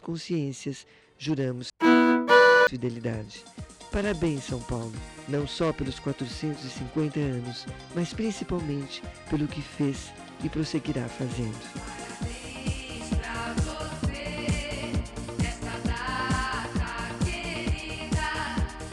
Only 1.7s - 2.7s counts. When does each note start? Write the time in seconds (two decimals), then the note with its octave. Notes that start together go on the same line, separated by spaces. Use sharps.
1.81 B3 E4
2.29 B4 D5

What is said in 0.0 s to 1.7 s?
consciências juramos